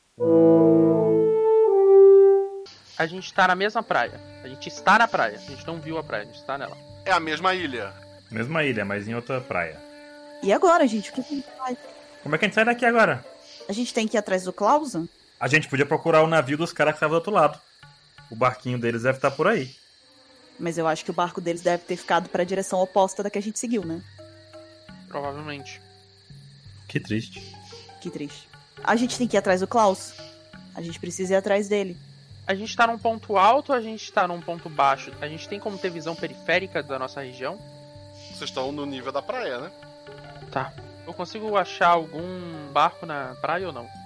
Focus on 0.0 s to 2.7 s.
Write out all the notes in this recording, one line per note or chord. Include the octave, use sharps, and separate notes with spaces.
A2 E3 B4
A#4
A4
G4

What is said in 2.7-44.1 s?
A gente tá na mesma praia. A gente está na praia. A gente não viu a praia, a gente está nela. É a mesma ilha. Mesma ilha, mas em outra praia. E agora, gente? O que a gente faz? Como é que a gente sai daqui agora? A gente tem que ir atrás do Clausen? A gente podia procurar o navio dos caras que estavam do outro lado. O barquinho deles deve estar por aí. Mas eu acho que o barco deles deve ter ficado pra direção oposta da que a gente seguiu, né? Provavelmente. Que triste. Que triste. A gente tem que ir atrás do Klaus. A gente precisa ir atrás dele. A gente tá num ponto alto ou a gente tá num ponto baixo? A gente tem como ter visão periférica da nossa região? Vocês estão no nível da praia, né? Tá. Eu consigo achar algum barco na praia ou não?